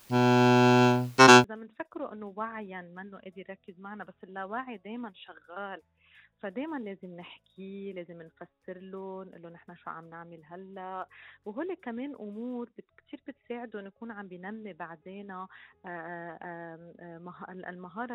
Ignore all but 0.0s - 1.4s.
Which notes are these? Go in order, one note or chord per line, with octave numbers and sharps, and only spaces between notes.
B2
C3
B2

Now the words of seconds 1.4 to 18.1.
إذا بنفكره إنه وعيا منه قادر يركز معنا بس اللاواعي دائما شغال. فدايما لازم نحكي لازم نفسر له نقول له نحن شو عم نعمل هلأ. وهول كمان أمور كثير بتساعده نكون عم بنمي بعدين المهارة